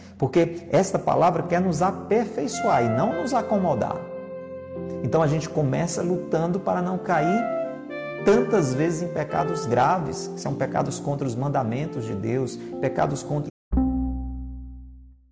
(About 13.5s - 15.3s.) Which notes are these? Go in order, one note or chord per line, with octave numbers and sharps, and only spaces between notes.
B1 C4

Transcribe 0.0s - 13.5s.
porque esta palavra quer nos aperfeiçoar e não nos acomodar. Então a gente começa lutando para não cair tantas vezes em pecados graves, que são pecados contra os mandamentos de Deus, pecados contra